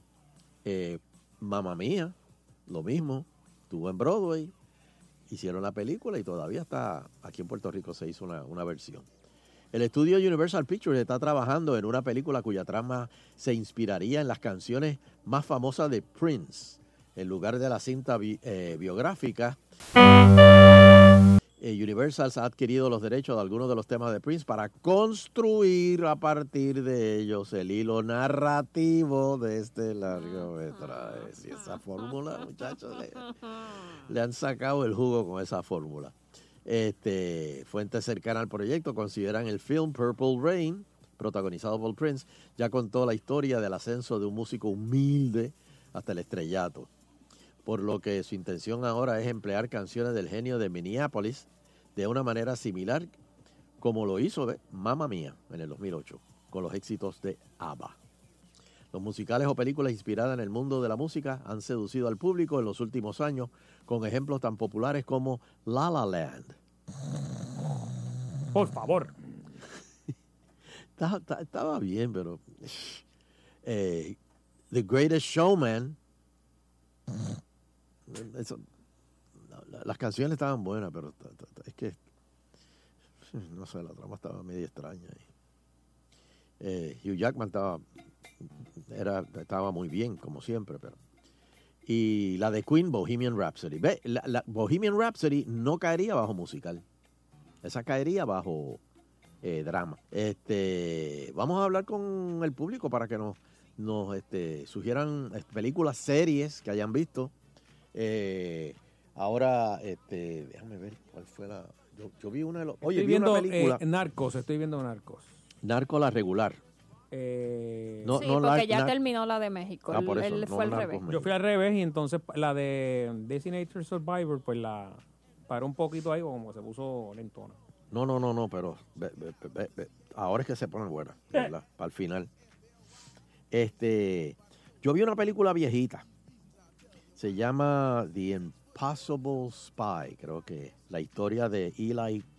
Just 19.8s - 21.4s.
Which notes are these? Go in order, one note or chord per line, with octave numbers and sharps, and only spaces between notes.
G2 G3 B3
D5